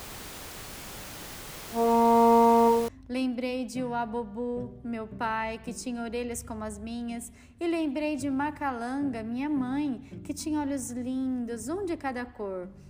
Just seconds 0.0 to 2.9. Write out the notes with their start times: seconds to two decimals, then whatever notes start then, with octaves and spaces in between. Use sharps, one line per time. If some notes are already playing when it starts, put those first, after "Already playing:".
1.72 A#3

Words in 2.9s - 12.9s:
Lembrei de Uabobu, meu pai, que tinha orelhas como as minhas, e lembrei de Macalanga, minha mãe, que tinha olhos lindos, um de cada cor.